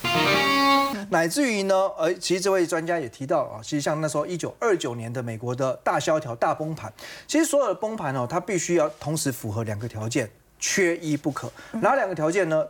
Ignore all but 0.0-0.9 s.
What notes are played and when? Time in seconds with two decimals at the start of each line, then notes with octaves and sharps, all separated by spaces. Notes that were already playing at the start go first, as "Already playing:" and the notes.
0.05 F4
0.15 D#3
0.24 G3
0.34 C#4